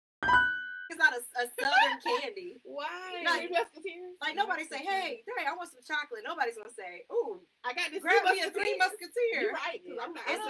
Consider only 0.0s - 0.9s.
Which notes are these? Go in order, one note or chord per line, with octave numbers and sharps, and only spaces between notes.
G6
B5
F#6